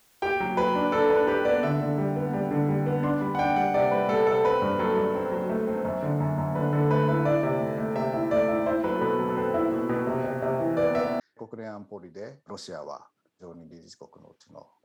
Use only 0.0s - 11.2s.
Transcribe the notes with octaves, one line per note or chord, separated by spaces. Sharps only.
G4 G5
F#3
F#3 B4
D4
D4 A4
D4 B4
G4 B4
B3 D5
D3 E5
D3
G3
B3
G3
D3
G3
B3
D4 C6
G3 B5
F#5
D4 G5
G3 F#5
C3 D5
G3 B4
G3 A4
C3 A4
C4 B4
G2
F#3 A4
G2
C4
F#3
A3
C4
F#2
D3
F#2
F#2
D3 B4
D3 A4
A3 B4
E4 B4
E4 D5
C3
A3
A3
C3 E5
E4
A3 D5
E4
E4 C5
F#3 B4
A4
B2 B4
F#3 A4
A4
C4 B4
E4
B2
B2
C3
C3
C3
E3
B3 D5
B3 E5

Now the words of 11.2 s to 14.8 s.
うん、国連安保理でロシアは常任理事国のうちの